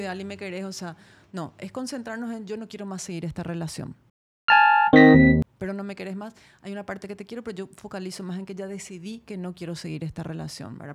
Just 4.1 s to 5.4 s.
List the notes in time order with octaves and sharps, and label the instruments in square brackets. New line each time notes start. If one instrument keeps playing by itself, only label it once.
[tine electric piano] G#5 A5 F6
[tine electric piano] D#3 A#6 [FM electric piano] C4 B6
[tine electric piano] D#2